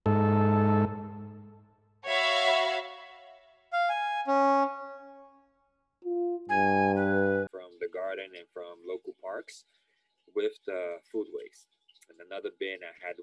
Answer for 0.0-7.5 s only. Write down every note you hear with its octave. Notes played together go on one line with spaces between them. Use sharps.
G#2 A4
F#4 C#5 E5 F5 B5
F5
G#5
C#4
F4
G2 G#5
B4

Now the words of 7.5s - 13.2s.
from the garden and from local parks with the food waste. And another bin i had